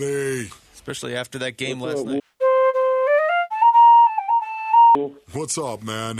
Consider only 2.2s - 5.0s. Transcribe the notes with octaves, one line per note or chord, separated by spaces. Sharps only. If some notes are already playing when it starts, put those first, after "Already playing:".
C5
C5
D5
D#5
F5
A5
A#5
A#5
A5
G5
A#5
A5
A#5